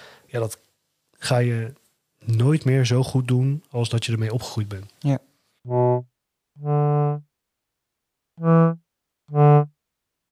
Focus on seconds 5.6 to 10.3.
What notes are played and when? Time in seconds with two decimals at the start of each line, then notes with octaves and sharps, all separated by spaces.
5.67 B2
6.58 D3
8.40 E3
9.31 D3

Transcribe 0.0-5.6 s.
ja, dat ga je nooit meer zo goed doen als dat je ermee opgegroeid bent.